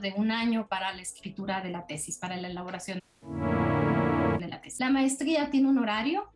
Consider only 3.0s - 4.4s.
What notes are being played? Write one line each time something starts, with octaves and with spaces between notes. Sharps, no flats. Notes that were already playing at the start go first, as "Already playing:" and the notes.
F2 A2 D3 A#3 C#4 E4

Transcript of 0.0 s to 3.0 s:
de un año para la escritura de la tesis, para la elaboración